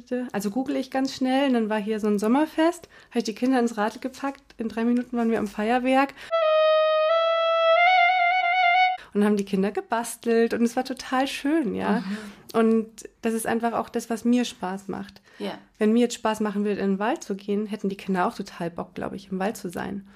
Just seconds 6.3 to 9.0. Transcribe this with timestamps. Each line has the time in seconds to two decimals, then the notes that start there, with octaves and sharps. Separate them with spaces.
6.32 E5
6.41 D#5
7.09 E5
7.76 F5
7.87 F#5
7.98 F5
8.09 F#5
8.19 F5
8.31 F#5
8.42 F5
8.53 F#5
8.63 F5
8.74 F#5